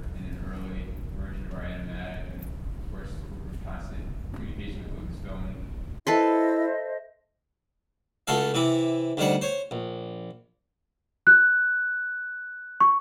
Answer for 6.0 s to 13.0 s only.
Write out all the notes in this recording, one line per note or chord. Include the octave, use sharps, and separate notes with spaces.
E4 A4 B4 C5 D#5 E5 C6
C#2 A3 F#4 A4 F5
C3 E3 E4 D6
D2 D#3 G3 C5 F#5
C5 C#5
A#1
F#6
C#6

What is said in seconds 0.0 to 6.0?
in an early version of our animatic, and of course, we were in constant communication with Lucasfilm.